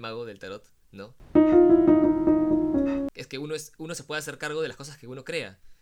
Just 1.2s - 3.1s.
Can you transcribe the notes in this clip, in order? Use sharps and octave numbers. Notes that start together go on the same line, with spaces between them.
D#4
F4
E4
D#4
D#4
D#4
D#4
C#4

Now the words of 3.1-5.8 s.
Es que uno, es, uno se puede hacer cargo de las cosas que uno crea,